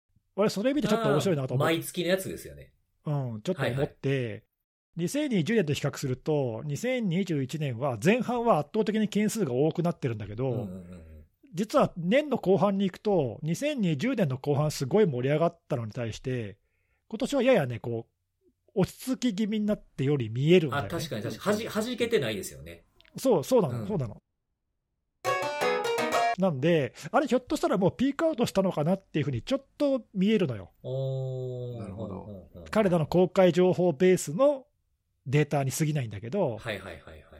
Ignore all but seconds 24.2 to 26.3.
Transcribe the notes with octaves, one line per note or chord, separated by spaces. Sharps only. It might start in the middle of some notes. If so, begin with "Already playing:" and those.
F#4 C5 C#5
D4
F#3 B3 G#4
A#4 A#5
A#3 B3 D#4
A#4 C#5 D#5 F5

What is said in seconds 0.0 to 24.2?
俺、それ見てちょっと面白いなと思って、毎月のやつですよね。うん、ちょっと思って、2020年と比較すると、2021年は前半は圧倒的に件数が多くなってるんだけど、うんうんうん 実は年の後半に行くと、2020年の後半すごい盛り上がったのに対して、今年はややね、こう、落ち着き気味になってより見えるんだよ、あ、ね。確かに確かに。はじ、弾けてないですよね。そう、そうなの、うんそうなの。